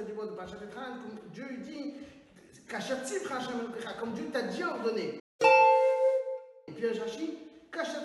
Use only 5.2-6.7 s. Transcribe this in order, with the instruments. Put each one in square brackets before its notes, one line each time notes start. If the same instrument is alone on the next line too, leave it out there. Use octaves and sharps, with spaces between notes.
[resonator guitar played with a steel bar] A#4 A5 [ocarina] C5